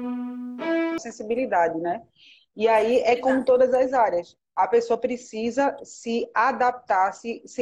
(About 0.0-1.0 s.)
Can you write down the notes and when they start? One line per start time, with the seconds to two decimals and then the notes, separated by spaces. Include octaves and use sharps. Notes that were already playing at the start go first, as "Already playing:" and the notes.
Already playing: B3
0.60 E4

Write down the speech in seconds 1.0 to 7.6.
sensibilidade, né? E aí é como todas as áreas. A pessoa precisa se adaptar, se, se